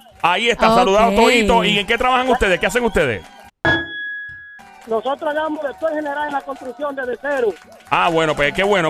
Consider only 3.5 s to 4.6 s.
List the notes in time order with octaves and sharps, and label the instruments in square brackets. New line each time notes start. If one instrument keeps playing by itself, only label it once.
[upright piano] G#6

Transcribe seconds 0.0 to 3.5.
Ahí está, Ok. saludado todito. ¿Y en qué trabajan ustedes? ¿Qué hacen ustedes?